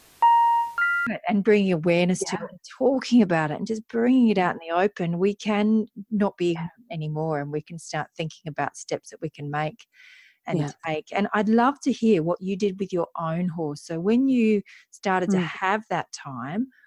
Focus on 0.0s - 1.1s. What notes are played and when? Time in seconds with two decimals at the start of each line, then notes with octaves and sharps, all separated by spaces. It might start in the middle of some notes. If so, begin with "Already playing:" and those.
0.22 A#5
0.78 F6 B6